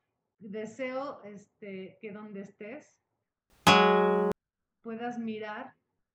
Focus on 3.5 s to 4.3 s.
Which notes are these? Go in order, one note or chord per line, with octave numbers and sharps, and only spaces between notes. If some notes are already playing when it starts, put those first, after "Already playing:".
F#3 G#3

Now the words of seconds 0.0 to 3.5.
deseo este, que donde estés